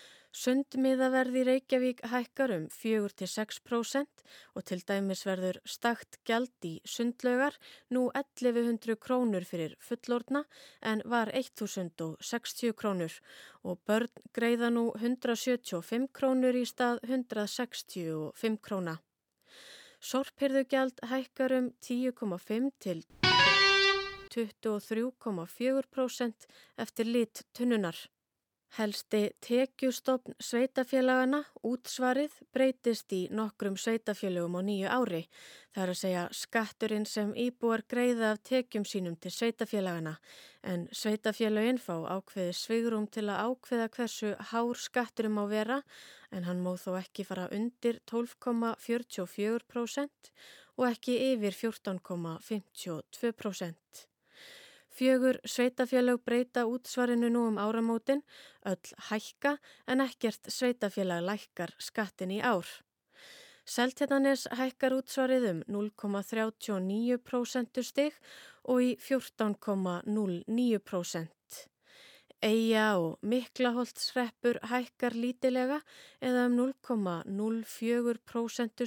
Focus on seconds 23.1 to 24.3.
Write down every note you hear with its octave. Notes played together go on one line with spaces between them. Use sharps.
F#4
B5
C#5
G4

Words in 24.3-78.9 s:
23,4% eftir lit tunnunar. Helsti tekjustofn sveitafélagana, útsvarið, breytist í nokkrum sveitafélagum á nýju ári. Það er að segja skatturinn sem íbúar greiða af tekjum sínum til sveitafélagana en sveitafélagin fá ákveði svigrum til að ákveða hversu hár skatturum á vera en hann móð þó ekki fara undir 12,44% og ekki yfir 14,52%. Fjögur sveitafélag breyta útsvarinu nú um áramótin, öll hækka en ekkert sveitafélag lækkar skattin í ár. Seltjarnanes hækkar útsvarið um 0,39% stig og í 14,09%. Eija og Miklaholtsreppur hækkar lítilega eða um 0,04%